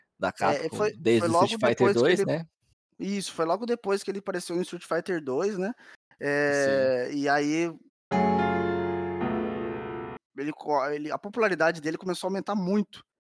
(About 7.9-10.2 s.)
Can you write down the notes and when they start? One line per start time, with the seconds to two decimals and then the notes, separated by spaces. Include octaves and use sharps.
8.11 F#2 C#3 F#3 A3 G#4
8.38 F4
9.21 C#2 B2 A3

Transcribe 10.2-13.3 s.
ele, ele- a popularidade dele começou a aumentar muito.